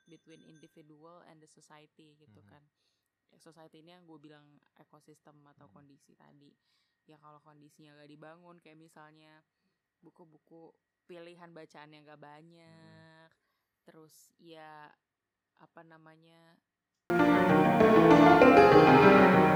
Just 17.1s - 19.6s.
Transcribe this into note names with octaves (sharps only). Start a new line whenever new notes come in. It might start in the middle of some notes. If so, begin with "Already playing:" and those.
Already playing: F3 A#3
D4
F#3
D#3
A#3
A3
E3
D4
F4
C4
G#4
D#3
C3
G3
F#3
D#3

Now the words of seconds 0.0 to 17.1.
between individual and the society gitu Mhm. kan. Ya, society ini yang gue bilang ekosistem atau Mhm. kondisi tadi. Ya kalau kondisinya gak dibangun kayak misalnya buku-buku pilihan bacaan yang gak banyak terus ya apa namanya